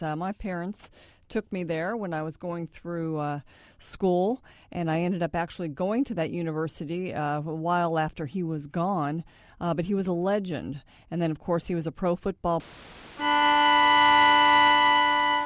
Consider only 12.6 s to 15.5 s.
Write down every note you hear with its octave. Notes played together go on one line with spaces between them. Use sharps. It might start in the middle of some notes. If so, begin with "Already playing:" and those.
D4 B5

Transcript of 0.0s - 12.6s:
uh, my parents took me there when I was going through uh, school, and I ended up actually going to that university uh, a while after he was gone. Uh, but he was a legend, and then of course he was a pro football